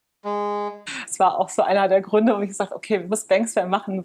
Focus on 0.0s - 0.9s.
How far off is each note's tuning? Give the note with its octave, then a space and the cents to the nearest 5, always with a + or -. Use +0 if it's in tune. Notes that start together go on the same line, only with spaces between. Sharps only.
G#3 -15